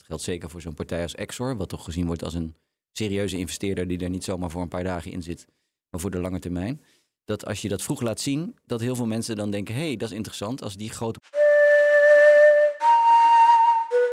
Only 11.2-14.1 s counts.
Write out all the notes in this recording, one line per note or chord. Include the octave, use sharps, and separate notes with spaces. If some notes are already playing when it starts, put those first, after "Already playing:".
D5
A#5
B4